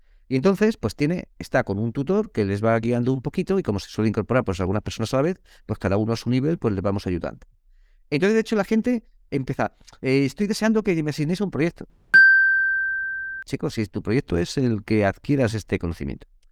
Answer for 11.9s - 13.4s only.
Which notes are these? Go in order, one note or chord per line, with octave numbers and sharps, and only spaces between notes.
G6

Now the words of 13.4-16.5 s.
Chicos, si tu proyecto es el que adquieras este conocimiento.